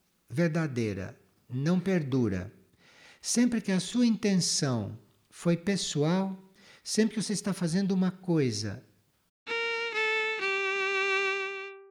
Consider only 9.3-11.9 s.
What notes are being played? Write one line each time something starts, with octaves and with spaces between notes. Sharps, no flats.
A#4
A4
G4